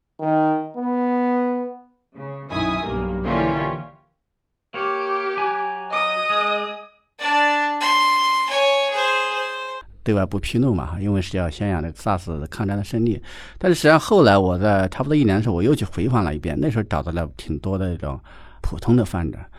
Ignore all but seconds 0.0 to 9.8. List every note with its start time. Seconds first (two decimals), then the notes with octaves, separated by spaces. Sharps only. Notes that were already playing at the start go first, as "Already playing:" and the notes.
0.20 D#3
0.77 B3
2.15 C#3
2.49 B1 F#2 D#3 E4 G#5 D#6
2.82 B1 G2 A#3
3.23 D3 E3 A#3 C#4 F4 G4
4.74 A#3 G4 C#5
5.37 F#3 G#5
5.91 D#5 D#6
6.30 G#3
7.20 D4 D5
7.81 C6
8.49 C#5 G#5
8.90 G#4 C5
9.34 C5